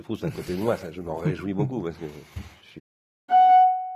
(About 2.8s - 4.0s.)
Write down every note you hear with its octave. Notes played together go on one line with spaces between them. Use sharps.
F#5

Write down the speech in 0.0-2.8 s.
Proust à côté de moi, ça, je m'en réjouis beaucoup parce que je suis